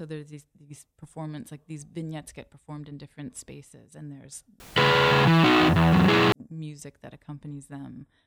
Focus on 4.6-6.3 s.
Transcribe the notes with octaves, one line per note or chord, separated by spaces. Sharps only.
C#3 G#4 B4
C#3
C#3
E3
B2 D#4 F#4
E2
E2
F#3
B2 E4 G#4